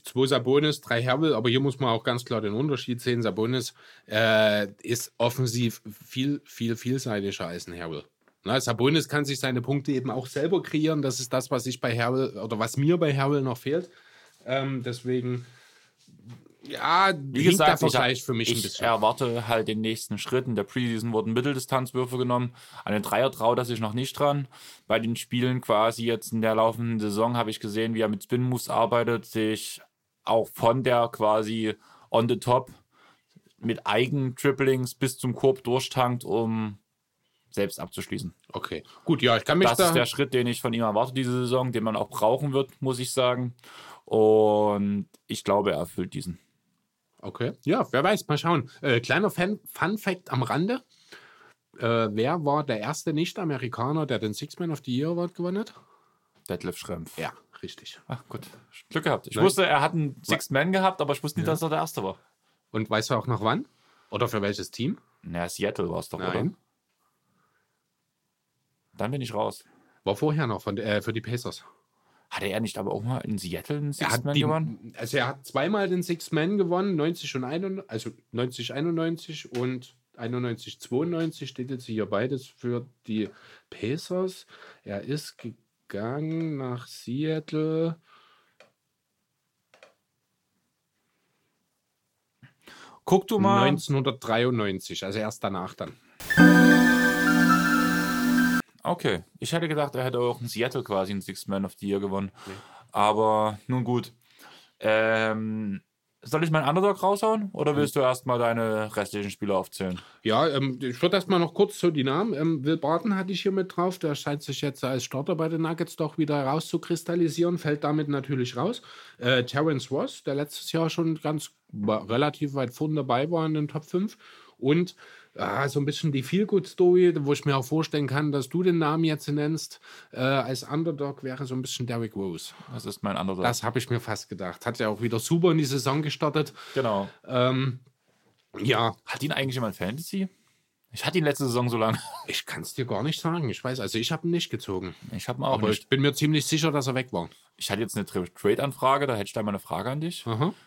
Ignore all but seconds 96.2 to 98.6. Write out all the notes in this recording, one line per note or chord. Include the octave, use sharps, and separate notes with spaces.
A6
F3 B3 D4 G6
A6
G6
F6
E6
F6
G6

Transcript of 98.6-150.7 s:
Okay. Ich hätte gedacht, er hätte auch in Seattle quasi einen Sixth Man of the Year gewonnen. Aber nun gut. Ähm, soll ich meinen Underdog raushauen? Oder willst du erstmal deine restlichen Spieler aufzählen? Ja, ähm, ich würde erstmal noch kurz so die Namen. Ähm, Will Barton hatte ich hier mit drauf. Der scheint sich jetzt als Starter bei den Nuggets doch wieder rauszukristallisieren, fällt damit natürlich raus. Äh, Terrence Ross, der letztes Jahr schon ganz relativ weit vorne dabei war in den Top 5. Und ah, so ein bisschen die Feel-Good-Story, wo ich mir auch vorstellen kann, dass du den Namen jetzt nennst, äh, als Underdog wäre so ein bisschen Derrick Rose. Das ist mein Underdog. Das habe ich mir fast gedacht. Hat ja auch wieder super in die Saison gestartet. genau. Ähm, ja, Hat ihn eigentlich jemand Fantasy? Ich hatte ihn letzte Saison so lange. Ich kann es dir gar nicht sagen. Ich weiß, also ich habe ihn nicht gezogen. Ich habe ihn auch Aber nicht. ich bin mir ziemlich sicher, dass er weg war. Ich hatte jetzt eine Tra- Trade-Anfrage, da hätte ich da mal eine Frage an dich.